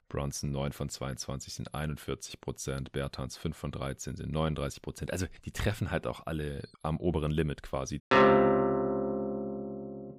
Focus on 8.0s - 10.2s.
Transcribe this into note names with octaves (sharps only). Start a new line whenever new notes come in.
C#2 C3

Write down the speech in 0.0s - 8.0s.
Bronson 9 von 22 sind 41 Prozent. Bertans 5 von 13 sind 39 Prozent. Also die treffen halt auch alle am oberen Limit quasi.